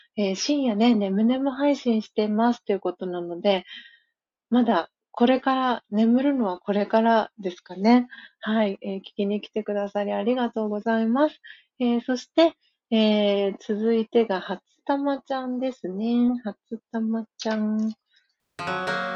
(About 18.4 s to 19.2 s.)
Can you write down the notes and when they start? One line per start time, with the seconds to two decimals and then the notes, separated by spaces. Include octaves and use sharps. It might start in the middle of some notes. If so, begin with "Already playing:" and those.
18.59 F3
18.67 F#3
18.87 F#3 A#3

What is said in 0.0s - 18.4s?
えー、深夜ね、眠々配信してますということなので、まだこれから、眠るのはこれからですかね。はい、えー、聞きに来てくださりありがとうございます。えー、そして、えー、続いてが、初玉ちゃんですね。初玉ちゃん。